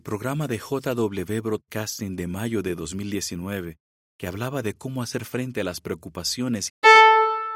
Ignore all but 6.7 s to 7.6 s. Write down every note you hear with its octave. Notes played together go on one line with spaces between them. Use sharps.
A4